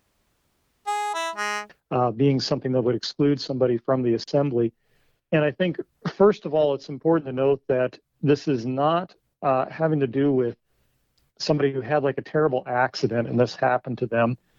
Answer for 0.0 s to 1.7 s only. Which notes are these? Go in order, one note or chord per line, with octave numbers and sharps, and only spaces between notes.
G#4
E4
G#3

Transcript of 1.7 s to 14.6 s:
uh, being something that would exclude somebody from the assembly. And I think first of all, it's important to note that this is not uh, having to do with somebody who had like a terrible accident and this happened to them.